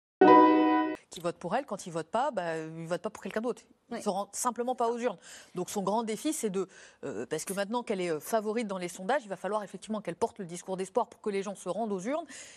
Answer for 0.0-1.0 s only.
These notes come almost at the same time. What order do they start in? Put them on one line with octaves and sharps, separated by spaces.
F#4 D#4 B4